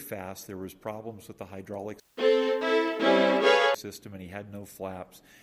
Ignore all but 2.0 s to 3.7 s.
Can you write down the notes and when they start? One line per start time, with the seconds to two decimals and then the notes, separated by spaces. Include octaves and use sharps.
2.17 C4 A4
2.62 E4 A4
2.99 G3 C4 C#4 E4
3.42 G#4 A4 B4 C#5 F5